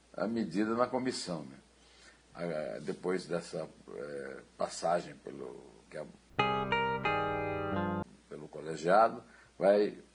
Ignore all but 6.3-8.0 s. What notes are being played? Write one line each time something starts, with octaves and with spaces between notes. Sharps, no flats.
C2 C3 G3 G#4
A#4
G2 D#3 G3 G#4
G2 F3